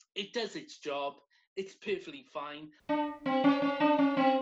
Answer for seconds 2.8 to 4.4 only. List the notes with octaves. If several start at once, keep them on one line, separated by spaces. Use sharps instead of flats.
D4
C4
C#4
C#4
D4
C#4
C4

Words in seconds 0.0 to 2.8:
It does its job. It's perfectly fine.